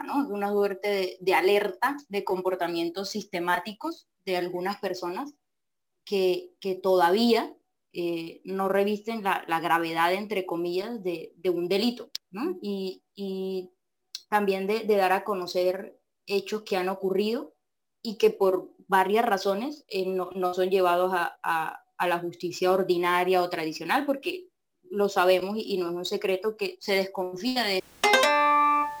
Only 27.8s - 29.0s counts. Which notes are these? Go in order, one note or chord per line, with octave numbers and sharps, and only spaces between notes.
G#4
C5
D4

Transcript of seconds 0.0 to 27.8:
¿no? Una suerte de, de alerta de comportamientos sistemáticos de algunas personas que, que todavía eh, no revisten la, gravedad, entre comillas, de, un delito, ¿no? Y, también de, dar a conocer hechos que han ocurrido y que por varias razones eh, no, son llevados a, la justicia ordinaria o tradicional, porque lo sabemos y, no es un secreto que se desconfía de